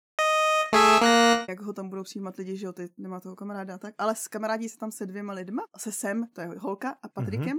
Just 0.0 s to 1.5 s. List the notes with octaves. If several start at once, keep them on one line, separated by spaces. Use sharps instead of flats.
D#5
A3 G#4 E5
A#3 F#6 A#6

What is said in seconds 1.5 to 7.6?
jak ho tam budou přijímat lidi, že jo, ty nemá toho kamaráda a tak. Ale s kamarádí se tam se dvěma lidma, se Sem, to je holka, a Patrikem,